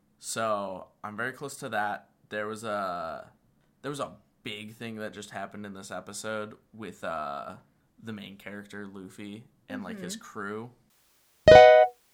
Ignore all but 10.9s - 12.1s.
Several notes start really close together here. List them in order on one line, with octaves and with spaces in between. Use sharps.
D#5 B4 F#5